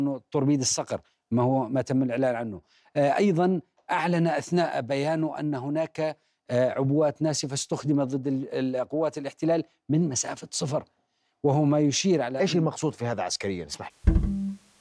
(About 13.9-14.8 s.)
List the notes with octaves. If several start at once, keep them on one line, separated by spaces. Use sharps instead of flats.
E3
F3
G3